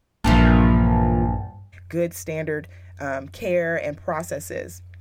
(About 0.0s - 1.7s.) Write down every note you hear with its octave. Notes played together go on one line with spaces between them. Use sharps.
A#1 G2 A#2 E3 F3 A5